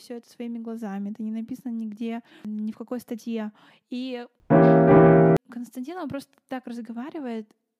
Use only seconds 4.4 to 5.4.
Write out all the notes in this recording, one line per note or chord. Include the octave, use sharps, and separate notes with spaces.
E3 A#3 C#4 G4
E3 A#3 C#4 G4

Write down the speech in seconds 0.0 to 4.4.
все это своими глазами, это не написано нигде, ни в какой статье. И